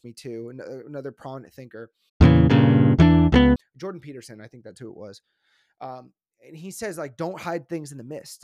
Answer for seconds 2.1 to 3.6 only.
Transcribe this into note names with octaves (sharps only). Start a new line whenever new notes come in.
E2 A#2 C#3 E3
G2 A#2 C#3
E2 E3 F3 D4
C#2 A3 B3